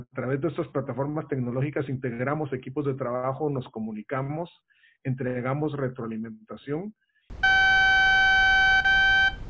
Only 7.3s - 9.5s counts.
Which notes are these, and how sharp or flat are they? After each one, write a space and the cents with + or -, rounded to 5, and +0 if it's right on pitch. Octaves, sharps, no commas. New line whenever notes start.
G5 -35
G5 -20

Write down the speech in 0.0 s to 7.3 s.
través de estas plataformas tecnológicas integramos equipos de trabajo, nos comunicamos, entregamos retroalimentación